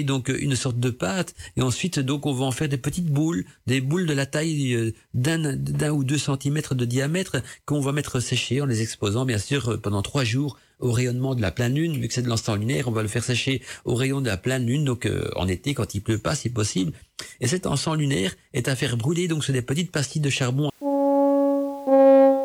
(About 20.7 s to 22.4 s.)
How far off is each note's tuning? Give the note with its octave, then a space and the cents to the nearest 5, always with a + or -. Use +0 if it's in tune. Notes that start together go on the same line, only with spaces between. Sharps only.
C#4 +15
C#4 -40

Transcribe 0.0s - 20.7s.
donc une sorte de pâte. Et ensuite donc on va en faire des petites boules des boules de la taille euh, d'un d'un ou deux centimètres de diamètre qu'on va mettre sécher en les exposant bien sûr pendant trois jours au rayonnement de la pleine lune vu que c'est de l'encens lunaire on va le faire sécher au rayon de la pleine lune donc euh, en été quand il pleut pas si possible et cet encens lunaire est à faire brûler donc sur des petites pastilles de charbon